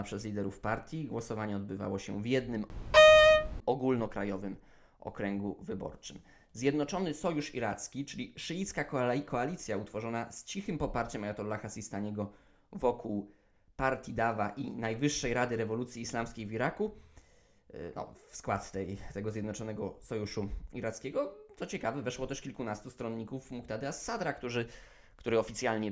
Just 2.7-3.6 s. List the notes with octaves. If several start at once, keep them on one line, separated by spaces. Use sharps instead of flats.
D#5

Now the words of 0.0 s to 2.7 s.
przez liderów partii. Głosowanie odbywało się w jednym